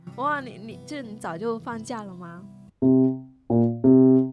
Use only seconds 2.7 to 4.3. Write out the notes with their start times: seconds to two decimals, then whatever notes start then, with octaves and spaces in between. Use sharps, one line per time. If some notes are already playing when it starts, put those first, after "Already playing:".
2.82 C3
3.50 A#2
3.84 C3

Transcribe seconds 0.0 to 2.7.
哇，你你这你早就放假了吗？